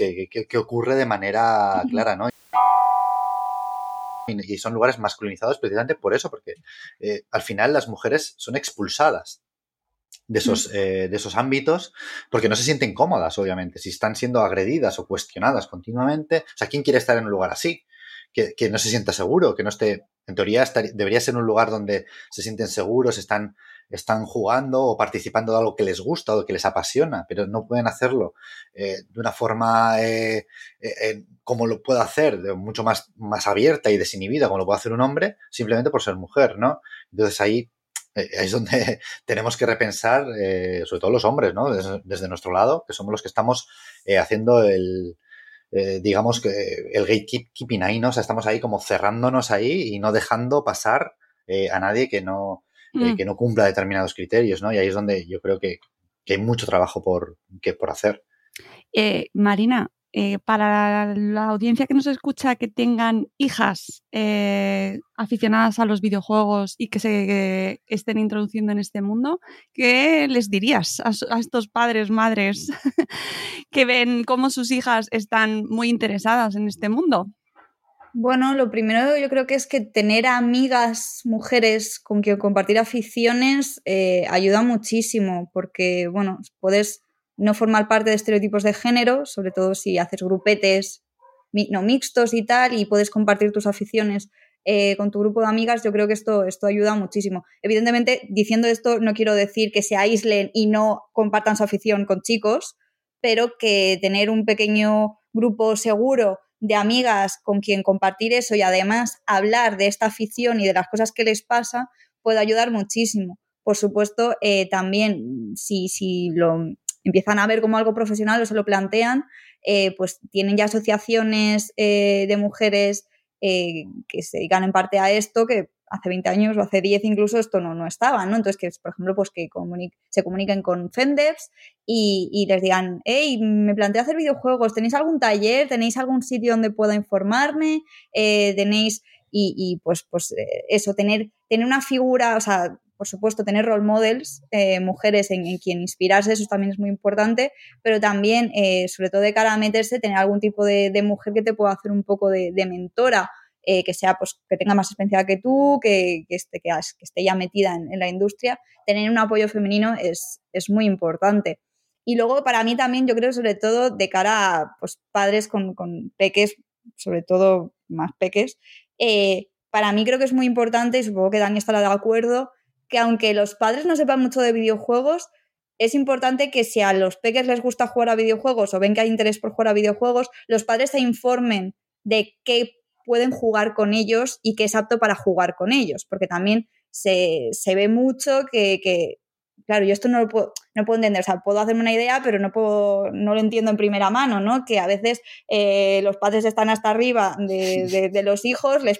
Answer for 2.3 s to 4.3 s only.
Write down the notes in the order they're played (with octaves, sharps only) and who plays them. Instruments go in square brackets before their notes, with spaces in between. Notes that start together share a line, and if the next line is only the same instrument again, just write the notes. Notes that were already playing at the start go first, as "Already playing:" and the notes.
[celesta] F#5 G5 A5 B5 D6 D#6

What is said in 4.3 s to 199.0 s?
Y, y, son lugares masculinizados precisamente por eso, porque eh, al final las mujeres son expulsadas de esos, eh, de esos ámbitos, porque no se sienten cómodas, obviamente, si están siendo agredidas o cuestionadas continuamente. O sea, ¿quién quiere estar en un lugar así? Que, que no se sienta seguro, que no esté, en teoría estar, debería ser un lugar donde se sienten seguros, están, están jugando o participando de algo que les gusta o que les apasiona, pero no pueden hacerlo eh, de una forma eh, eh, como lo puede hacer, de mucho más, más abierta y desinhibida, como lo puede hacer un hombre, simplemente por ser mujer, ¿no? Entonces ahí es donde tenemos que repensar, eh, sobre todo los hombres, ¿no? Desde, desde, nuestro lado, que somos los que estamos eh, haciendo el, eh, digamos que el gatekeeping ahí, ¿no? O sea, estamos ahí como cerrándonos ahí y no dejando pasar eh, a nadie que no, eh, Mm. que no cumpla determinados criterios, ¿no? Y ahí es donde yo creo que, que hay mucho trabajo por, que, por hacer. Eh, Marina, eh, para la audiencia que nos escucha que tengan hijas eh, aficionadas a los videojuegos y que se estén introduciendo en este mundo, ¿qué les dirías a, a estos padres, madres que ven cómo sus hijas están muy interesadas en este mundo? Bueno, lo primero yo creo que es que tener amigas mujeres con quien compartir aficiones eh, ayuda muchísimo porque, bueno, puedes no formar parte de estereotipos de género, sobre todo si haces grupetes no mixtos y tal, y puedes compartir tus aficiones eh, con tu grupo de amigas, yo creo que esto, esto ayuda muchísimo. Evidentemente, diciendo esto, no quiero decir que se aíslen y no compartan su afición con chicos, pero que tener un pequeño grupo seguro de amigas con quien compartir eso y además hablar de esta afición y de las cosas que les pasa puede ayudar muchísimo. Por supuesto, eh, también si, si lo empiezan a ver como algo profesional o se lo plantean, eh, pues tienen ya asociaciones eh, de mujeres eh, que se dedican en parte a esto, que hace 20 años o hace 10 incluso esto no, no estaba, ¿no? Entonces, que por ejemplo, pues que se comuniquen con Fendevs y, les digan, hey, me planteo hacer videojuegos, ¿tenéis algún taller? ¿Tenéis algún sitio donde pueda informarme? ¿Tenéis...? Y, y pues, pues eso, tener, tener una figura, o sea, por supuesto, tener role models, eh, mujeres en, en, quien inspirarse, eso también es muy importante, pero también, eh, sobre todo de cara a meterse, tener algún tipo de, mujer que te pueda hacer un poco de, mentora, eh, que sea, pues, que tenga más experiencia que tú, que, que, esté, que, esté ya metida en, la industria. Tener un apoyo femenino es, es muy importante. Y luego, para mí también, yo creo, sobre todo, de cara a pues, padres con, con peques, sobre todo más peques, para mí creo que es muy importante, y supongo que Dani estará de acuerdo, que aunque los padres no sepan mucho de videojuegos, es importante que si a los peques les gusta jugar a videojuegos o ven que hay interés por jugar a videojuegos, los padres se informen de qué pueden jugar con ellos y qué es apto para jugar con ellos, porque también se, se ve mucho que, que, claro, yo esto no lo puedo, no puedo entender, o sea, puedo hacerme una idea, pero no, puedo, no lo entiendo en primera mano, ¿no? Que a veces eh, los padres están hasta arriba de, de, de, los hijos, les